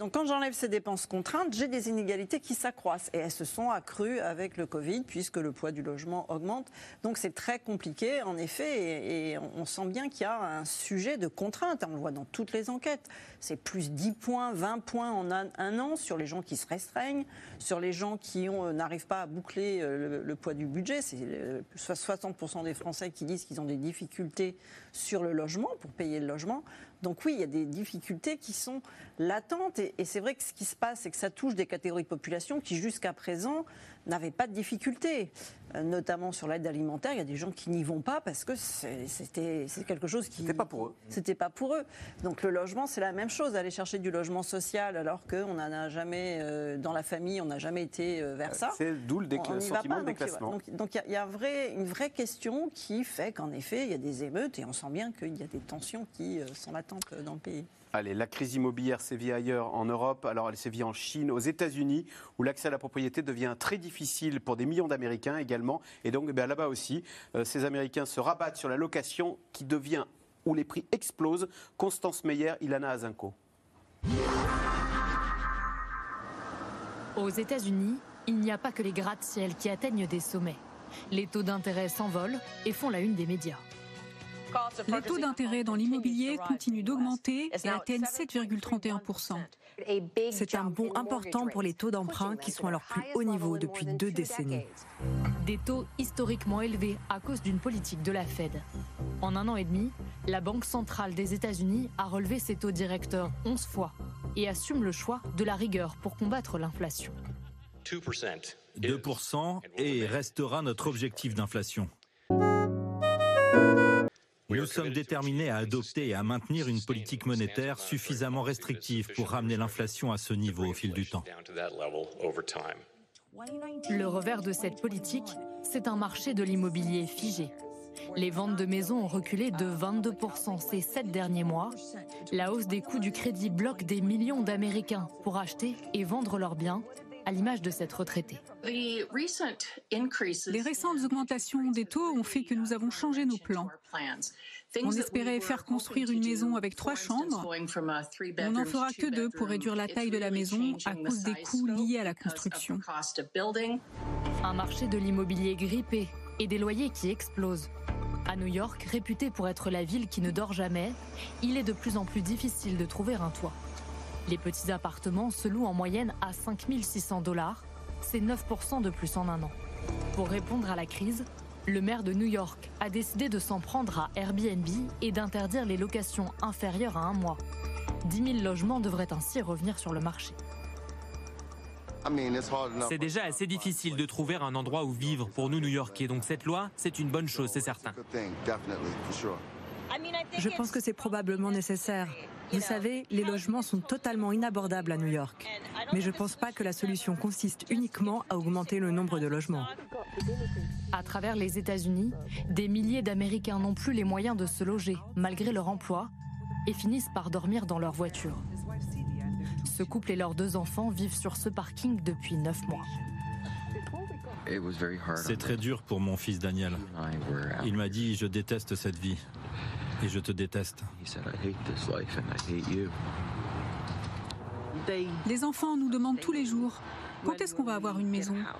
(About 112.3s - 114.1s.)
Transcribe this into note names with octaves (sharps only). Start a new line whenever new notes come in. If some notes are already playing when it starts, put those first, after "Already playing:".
Already playing: G#2 F#3 C#4 F#4
G#4
D#5
D#5
C#5
A#2 A#3 C#4 E4 B4
B4